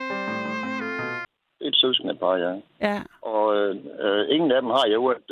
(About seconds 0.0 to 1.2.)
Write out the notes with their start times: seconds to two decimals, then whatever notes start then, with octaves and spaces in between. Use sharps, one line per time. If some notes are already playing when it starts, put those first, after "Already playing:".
Already playing: C4 C5
0.10 G3
0.28 A2
0.45 A2
0.63 C4
0.80 A3 F4
0.98 B2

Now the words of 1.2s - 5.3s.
det et søskende par, ja. Ja. Og øh, øh, ingen af dem har jo et...